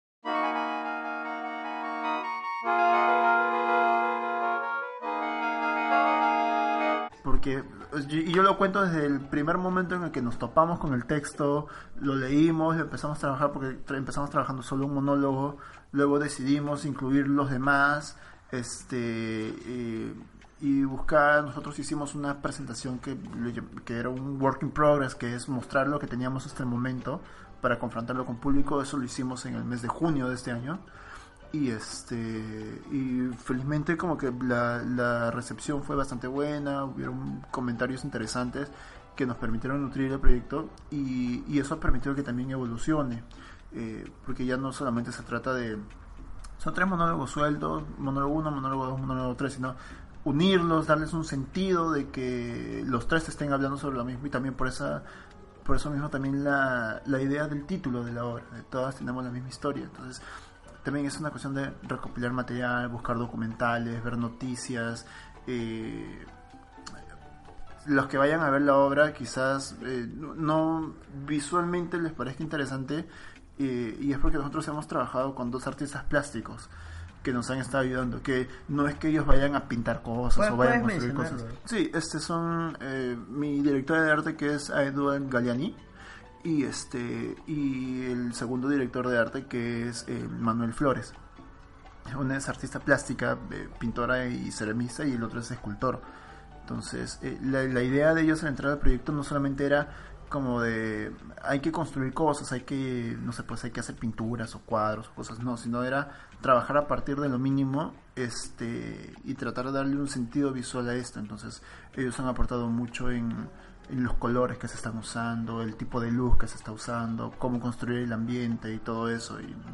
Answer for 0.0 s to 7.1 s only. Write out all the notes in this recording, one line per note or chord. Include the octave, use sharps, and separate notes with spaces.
A#3 D#4 F#4 B5
C#6
G#5 B5
G#5 B5
F5 G#5
F5 G#5
F#5 A#5
F#5 A#5
G#5 B5
A#5 C#6
B5 D#6
A#5 C#6
A#5 C#6
A#3 F4 G#4
F5 G#5
D#5 F#5
B4
A#4
B4
B4
B4
B4
B4
A#4 C#5
A#4 C#5
B4
A#3 D#4 G#4 B4 D#5
D#5 F#5
F5 G#5
F5 G#5
D#5 F#5
C#5 F5
D#5 F#5
F5 G#5
D#5 F#5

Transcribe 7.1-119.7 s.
Porque, y yo lo cuento desde el primer momento en el que nos topamos con el texto, lo leímos, lo empezamos a trabajar porque tra- empezamos trabajando solo un monólogo, luego decidimos incluir los demás, este, eh, y buscar, nosotros hicimos una presentación que, que era un work in progress, que es mostrar lo que teníamos hasta el momento para confrontarlo con público, eso lo hicimos en el mes de junio de este año. Y este y felizmente como que la, la recepción fue bastante buena hubieron comentarios interesantes que nos permitieron nutrir el proyecto y, y eso ha permitido que también evolucione, eh, porque ya no solamente se trata de... Son tres monólogos sueltos, monólogo 1, monólogo 2, monólogo 3, sino unirlos, darles un sentido de que los tres estén hablando sobre lo mismo y también por esa por eso mismo también la, la idea del título de la obra, de todas tenemos la misma historia, entonces también es una cuestión de recopilar material, buscar documentales, ver noticias, eh, los que vayan a ver la obra quizás eh, no, visualmente les parezca interesante eh, y es porque nosotros hemos trabajado con dos artistas plásticos que nos han estado ayudando, que no es que ellos vayan a pintar cosas Puedes- o vayan a construir cosas. Sí, este son eh, mi directora de arte que es Eduard Galliani y este y el segundo director de arte que es eh, Manuel Flores. Una es artista plástica, eh, pintora y ceramista y el otro es escultor. Entonces, la, la idea de ellos al entrar al proyecto no solamente era como de hay que construir cosas, hay que, no sé, pues hay que hacer pinturas o cuadros o cosas, no, sino era trabajar a partir de lo mínimo este y tratar de darle un sentido visual a esto. Entonces, ellos han aportado mucho en, en los colores que se están usando, el tipo de luz que se está usando, cómo construir el ambiente y todo eso, y